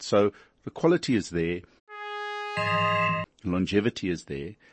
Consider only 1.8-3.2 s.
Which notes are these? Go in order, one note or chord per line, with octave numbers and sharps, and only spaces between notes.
G#4
G#2 E3 F3 D#5 C6 D#6